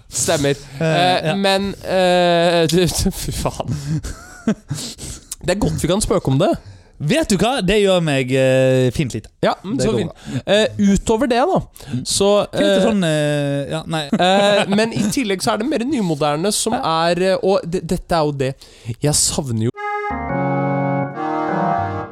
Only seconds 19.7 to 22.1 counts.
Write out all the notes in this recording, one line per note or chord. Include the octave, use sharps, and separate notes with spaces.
G#4
D2 A#3 C4
A#2 C#3 F#3 C#4
A#2 D#3 A#3
E3 F#3 G3
G2